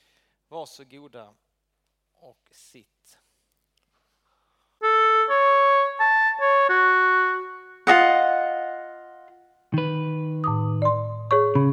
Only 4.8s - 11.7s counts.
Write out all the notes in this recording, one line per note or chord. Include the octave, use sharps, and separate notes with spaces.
A4
C#5
A5
C#5
F#4
F4 F#4 D#5 F#5
D#3 B4
A2 D6 D#6
D5 C6
G#4 C#5 C#6
C#3 B5